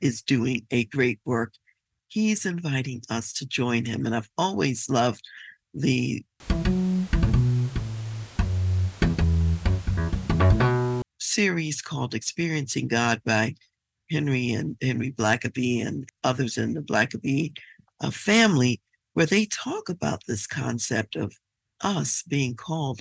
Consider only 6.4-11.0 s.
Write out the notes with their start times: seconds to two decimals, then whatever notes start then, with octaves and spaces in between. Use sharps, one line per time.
6.50 E3
6.65 F#3
7.13 E3
7.23 A2
7.33 B2
7.76 A2
8.39 F#2
9.02 E2
9.18 E2
9.65 F#2
9.87 F#2
9.97 E2
10.13 F#2
10.30 E2
10.40 F#2
10.50 A2
10.60 B2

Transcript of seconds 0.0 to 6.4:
is doing a great work. He's inviting us to join him. And I've always loved the